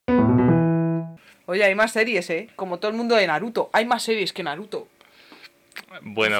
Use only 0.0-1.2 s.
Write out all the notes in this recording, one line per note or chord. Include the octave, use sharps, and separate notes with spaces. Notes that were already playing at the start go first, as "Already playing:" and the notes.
B3
A2
B2
B2
E3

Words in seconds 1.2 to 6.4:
Oye, hay más series, ¿eh? Como todo el mundo de Naruto. Hay más series que Naruto. Bueno,